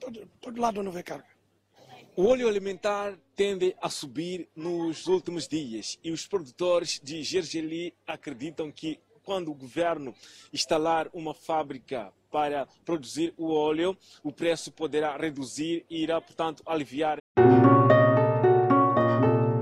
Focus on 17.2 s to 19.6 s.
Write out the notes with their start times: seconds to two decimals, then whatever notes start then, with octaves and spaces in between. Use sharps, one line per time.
17.37 A#2 F#4
17.44 C3
17.51 A#2
17.64 C#4
17.90 D#5
18.17 A4
18.43 F#4
18.70 C#4
18.96 A#2 D#5
19.17 C3
19.23 A#2 A4